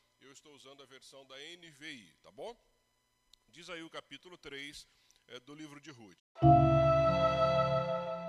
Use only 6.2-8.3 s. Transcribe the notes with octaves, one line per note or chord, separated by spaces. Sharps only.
D2 A#2 C#3 E4 E5 F5
F3